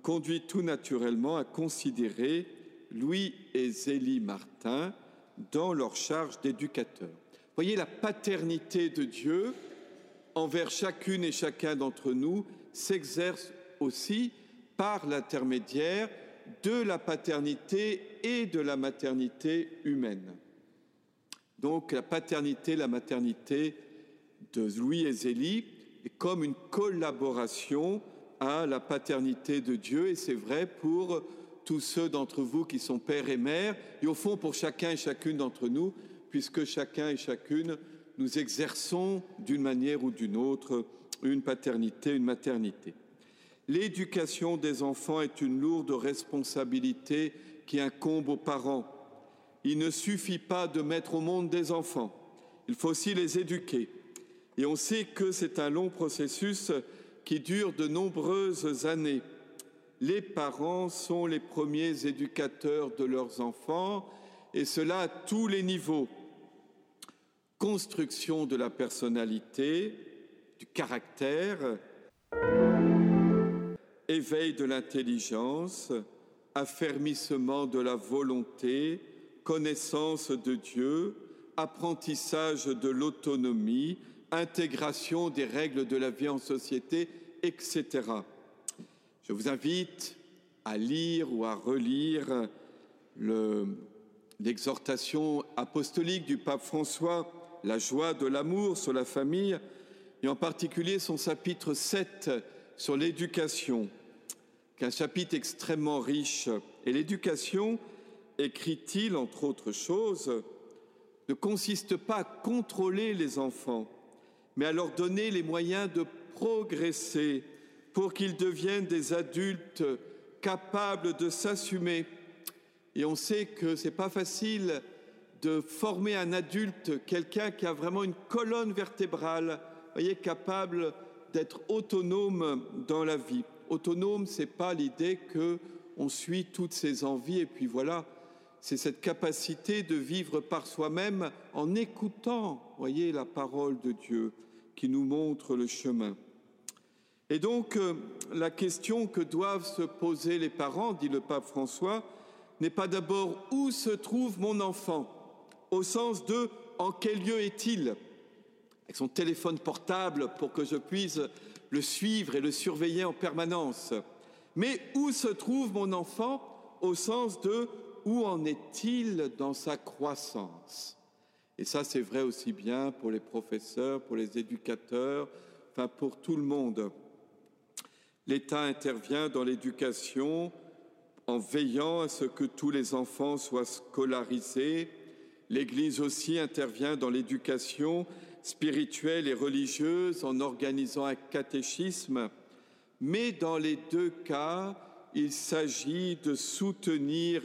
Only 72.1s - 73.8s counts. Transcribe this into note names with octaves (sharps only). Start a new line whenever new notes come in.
A#4
F3 A3 C4 E4 A4 B4
F#4
G#4
G4
A4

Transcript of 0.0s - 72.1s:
conduit tout naturellement à considérer Louis et Zélie Martin dans leur charge d'éducateurs. Voyez la paternité de Dieu envers chacune et chacun d'entre nous s'exerce aussi par l'intermédiaire de la paternité et de la maternité humaine. Donc la paternité, la maternité de Louis et Zélie comme une collaboration à la paternité de Dieu, et c'est vrai pour tous ceux d'entre vous qui sont pères et mères, et au fond pour chacun et chacune d'entre nous, puisque chacun et chacune nous exerçons d'une manière ou d'une autre une paternité, une maternité. L'éducation des enfants est une lourde responsabilité qui incombe aux parents. Il ne suffit pas de mettre au monde des enfants, il faut aussi les éduquer. Et on sait que c'est un long processus qui dure de nombreuses années. Les parents sont les premiers éducateurs de leurs enfants, et cela à tous les niveaux. Construction de la personnalité, du caractère,